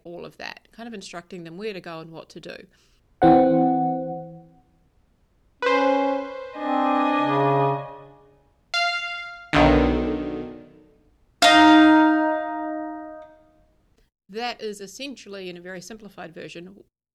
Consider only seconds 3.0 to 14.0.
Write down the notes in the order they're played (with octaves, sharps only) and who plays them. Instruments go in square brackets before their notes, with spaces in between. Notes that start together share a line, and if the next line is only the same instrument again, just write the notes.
[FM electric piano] E3 C4 F#5
[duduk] C#4 [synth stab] B4 C5
[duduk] C4 [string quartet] D4 D#5 G#5
[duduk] C#3
[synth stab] F5
B1 D3 D#3
[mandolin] D#4 F5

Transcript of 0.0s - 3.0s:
all of that, kind of instructing them where to go and what to do.